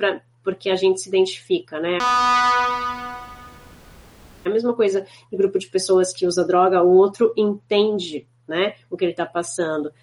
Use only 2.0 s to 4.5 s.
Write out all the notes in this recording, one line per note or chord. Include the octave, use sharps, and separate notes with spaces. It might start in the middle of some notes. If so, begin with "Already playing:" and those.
Already playing: B3